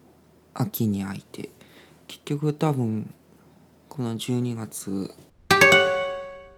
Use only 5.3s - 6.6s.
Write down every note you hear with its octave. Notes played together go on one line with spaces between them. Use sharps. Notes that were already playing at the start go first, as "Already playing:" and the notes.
G4
C#5
F#5